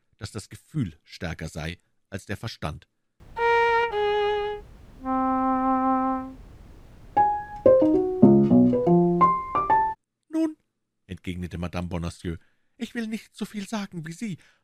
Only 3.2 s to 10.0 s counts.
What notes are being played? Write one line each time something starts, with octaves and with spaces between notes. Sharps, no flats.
A#4
G#4
C4
G#5
C5
D#4
F#4
C#2
B1
B4
F3
C6
D6
A5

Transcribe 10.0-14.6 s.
»Nun«, entgegnete Madame Bonacieux, »ich will nicht so viel sagen wie Sie.